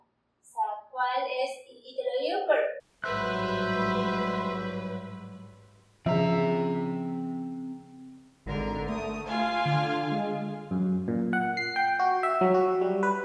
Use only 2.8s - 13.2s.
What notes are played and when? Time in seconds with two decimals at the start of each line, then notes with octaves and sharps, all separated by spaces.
3.04 A1 G#2 F#3 G3 B4 C5 E5 F#6
6.06 C#3 F3 C4 E5 A#5
8.46 G#1 D3 A#4
8.89 A3 D#6
9.27 F4 F5 G#5
9.66 D3
10.11 G#3
10.71 F#2
11.08 A#2
11.33 F#5
11.57 C7
11.76 G5
11.99 F#4
12.23 E5
12.41 F#3
12.54 F#4
12.81 G3
13.03 B4